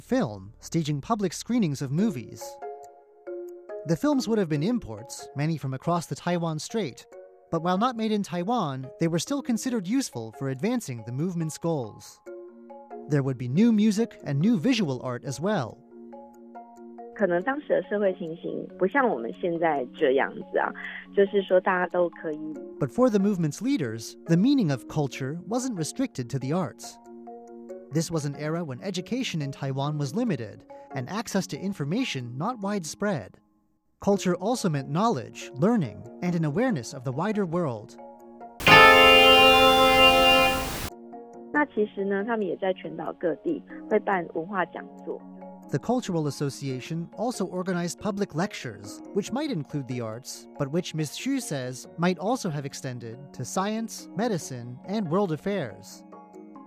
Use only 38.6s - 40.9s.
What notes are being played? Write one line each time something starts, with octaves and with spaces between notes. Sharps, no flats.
G#3 C4 F4 A4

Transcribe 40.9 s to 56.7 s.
那其实呢，他们也在全岛各地会办文化讲座。the Cultural Association also organized public lectures, which might include the arts, but which Ms. Xu says might also have extended to science, medicine, and world affairs.